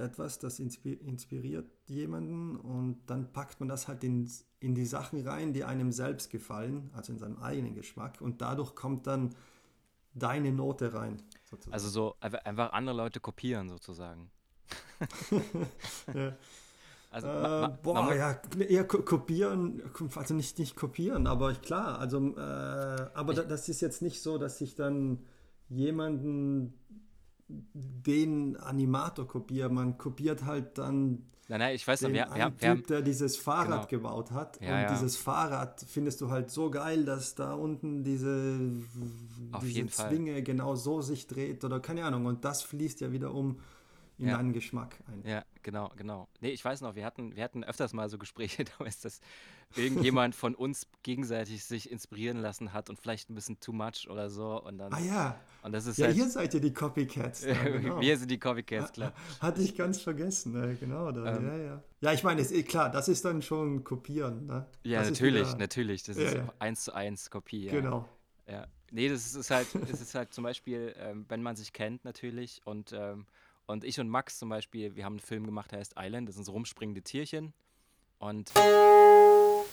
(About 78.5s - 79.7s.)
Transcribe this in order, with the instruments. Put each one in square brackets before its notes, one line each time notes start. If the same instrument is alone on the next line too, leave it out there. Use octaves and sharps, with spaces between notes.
[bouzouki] G#3 G#4